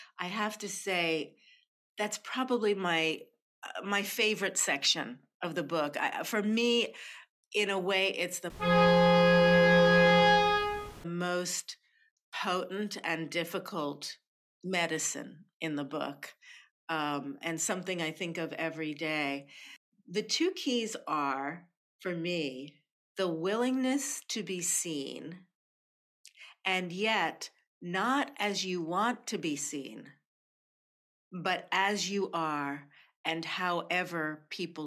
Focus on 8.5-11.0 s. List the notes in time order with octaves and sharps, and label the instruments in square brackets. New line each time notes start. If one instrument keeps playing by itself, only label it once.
[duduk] F3 [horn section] G#4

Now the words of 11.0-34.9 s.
most potent and difficult medicine in the book, um, and something I think of every day. The two keys are, for me, the willingness to be seen, and yet not as you want to be seen, but as you are and however people